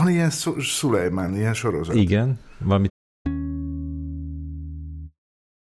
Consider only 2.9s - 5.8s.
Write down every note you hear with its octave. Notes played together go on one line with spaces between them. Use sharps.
D#2 C#4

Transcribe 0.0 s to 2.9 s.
van ilyen Szu- Szulejmán, ilyen sorozat? igen, valami